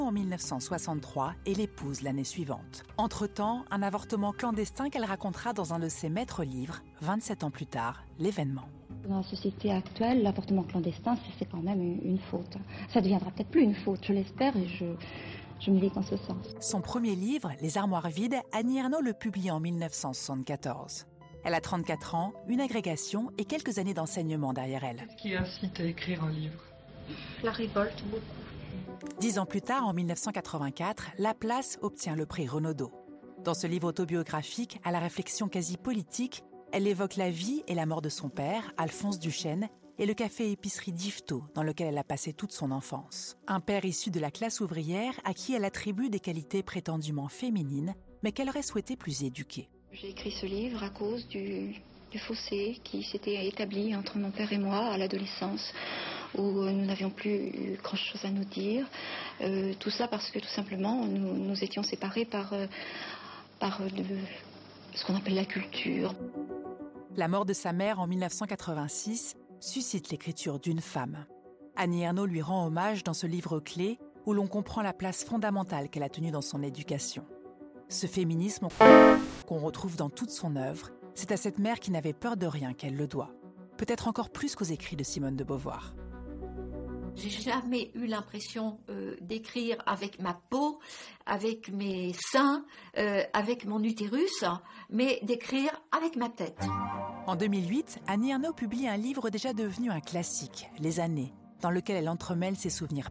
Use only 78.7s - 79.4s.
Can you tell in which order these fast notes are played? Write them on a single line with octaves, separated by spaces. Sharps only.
A3 C4 D#4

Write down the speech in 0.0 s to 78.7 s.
en 1963 et l'épouse l'année suivante. Entre-temps, un avortement clandestin qu'elle racontera dans un de ses maîtres livres, 27 ans plus tard, l'événement. Dans la société actuelle, l'avortement clandestin, c'est quand même une faute. Ça deviendra peut-être plus une faute, je l'espère, et je, je milite dans ce sens. Son premier livre, Les armoires vides, Annie Ernaux le publie en 1974. Elle a 34 ans, une agrégation et quelques années d'enseignement derrière elle. Qu'est-ce qui incite à écrire un livre? La révolte, beaucoup. Dix ans plus tard, en 1984, La Place obtient le prix Renaudot. Dans ce livre autobiographique, à la réflexion quasi politique, elle évoque la vie et la mort de son père, Alphonse Duchesne, et le café-épicerie d'Yvetot, dans lequel elle a passé toute son enfance. Un père issu de la classe ouvrière à qui elle attribue des qualités prétendument féminines, mais qu'elle aurait souhaité plus éduquer. J'ai écrit ce livre à cause du, fossé qui s'était établi entre mon père et moi à l'adolescence, où nous n'avions plus grand-chose à nous dire. Euh, tout ça parce que tout simplement nous, étions séparés par, euh, par euh, ce qu'on appelle la culture. La mort de sa mère en 1986 suscite l'écriture d'une femme. Annie Ernaux lui rend hommage dans ce livre clé où l'on comprend la place fondamentale qu'elle a tenue dans son éducation. Ce féminisme